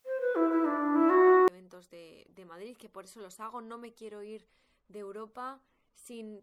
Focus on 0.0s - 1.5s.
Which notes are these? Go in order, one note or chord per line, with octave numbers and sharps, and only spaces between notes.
C5
B4
E4
E4
D4
E4
F#4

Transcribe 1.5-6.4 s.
eventos de, de Madrid, que por eso los hago. No me quiero ir de Europa sin